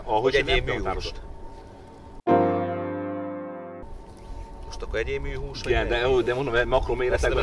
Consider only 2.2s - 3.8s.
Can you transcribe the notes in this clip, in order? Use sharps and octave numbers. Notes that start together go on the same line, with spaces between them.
G2 F3 A#3 C4 F4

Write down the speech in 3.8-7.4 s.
Akkor egyéb műhús, Igen, de, jó, de mondom, makroméretekben...